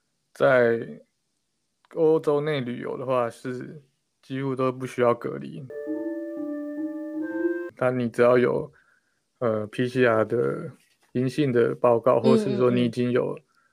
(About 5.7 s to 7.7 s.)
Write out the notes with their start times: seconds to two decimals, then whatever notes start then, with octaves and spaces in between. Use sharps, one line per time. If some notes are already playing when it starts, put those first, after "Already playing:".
Already playing: A4 D5
5.87 D#4
5.94 E4
6.37 D4
6.77 D#4
7.14 D#4
7.20 E4 C5
7.31 E4
7.39 F4